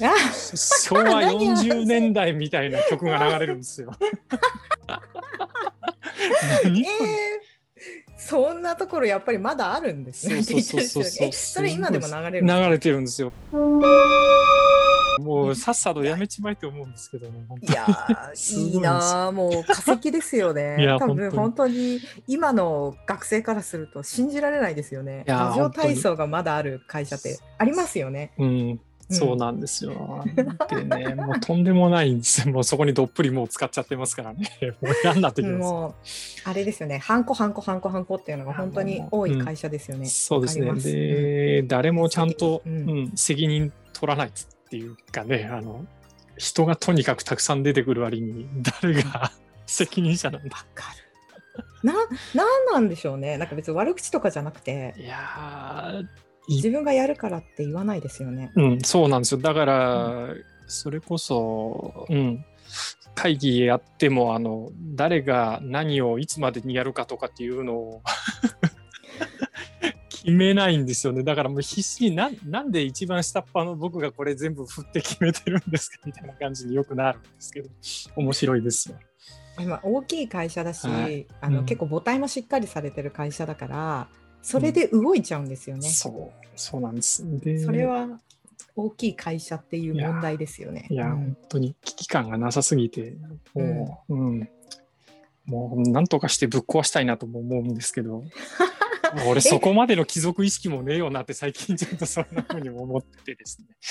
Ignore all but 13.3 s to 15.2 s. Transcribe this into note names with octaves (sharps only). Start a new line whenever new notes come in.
D4
C#5 D6 D#6
D#6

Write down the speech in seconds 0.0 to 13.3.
昭和 40年代みたいな曲が流れるんですよ。えーそんなところやっぱりまだあるんですね。そうそうそうそうそ れ今でも流れる流れてるんですよ。